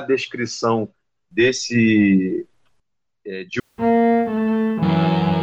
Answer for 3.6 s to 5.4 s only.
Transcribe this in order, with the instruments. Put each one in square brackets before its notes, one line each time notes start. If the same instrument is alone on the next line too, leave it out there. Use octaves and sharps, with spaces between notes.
[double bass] A#3
A3
[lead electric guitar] F#2 [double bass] E3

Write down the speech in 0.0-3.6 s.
descrição desse é, de